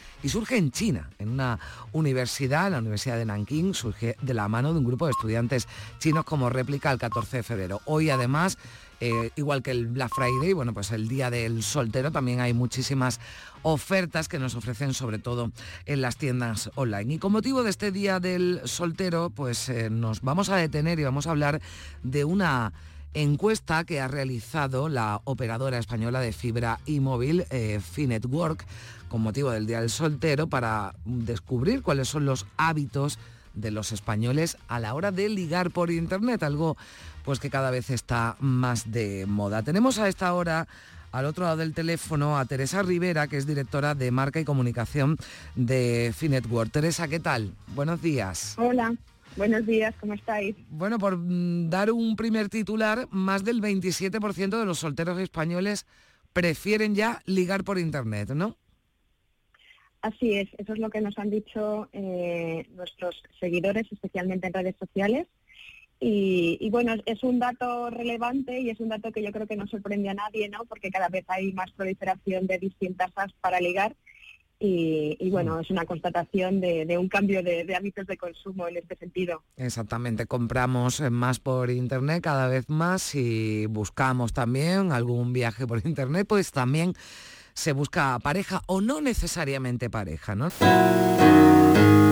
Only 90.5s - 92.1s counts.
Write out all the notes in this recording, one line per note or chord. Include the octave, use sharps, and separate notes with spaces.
A#2 E3 F#3 E4
F#2 D#3 F#3
G#2 D#3 G#3